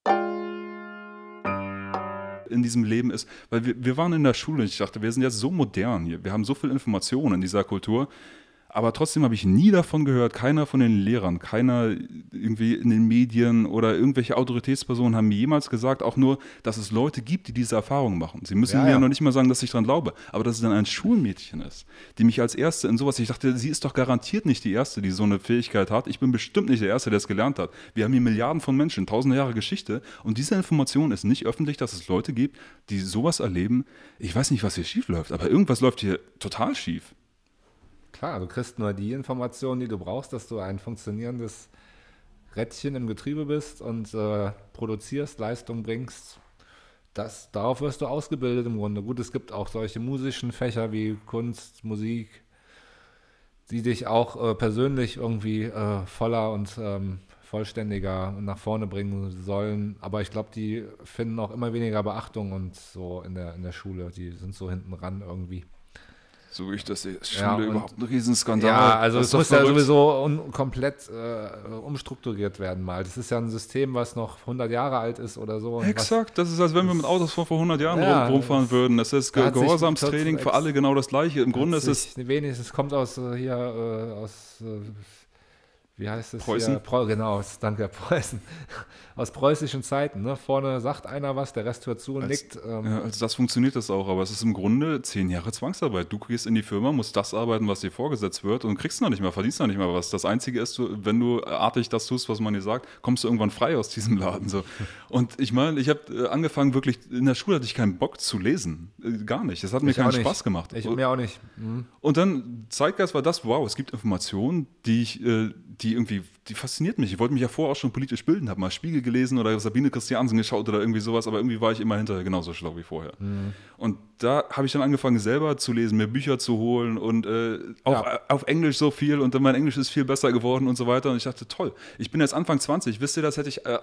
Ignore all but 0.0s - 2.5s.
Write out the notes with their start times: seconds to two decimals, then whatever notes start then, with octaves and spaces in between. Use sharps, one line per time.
0.06 G#3 F4 D5 F#5 G5
1.45 G2 D#6 D7
1.94 F#3